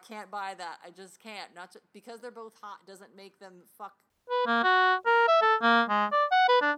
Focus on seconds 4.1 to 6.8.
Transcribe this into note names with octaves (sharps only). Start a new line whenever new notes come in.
B4
A#3
F#4
A#4
E5
A4
A#3
G#3
D5
F#5
B4
D4